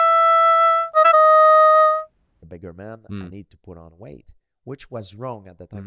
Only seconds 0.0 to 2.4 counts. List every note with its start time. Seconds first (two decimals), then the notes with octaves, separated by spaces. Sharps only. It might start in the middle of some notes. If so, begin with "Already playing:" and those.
Already playing: E5
0.95 D#5
1.05 E5
1.13 D#5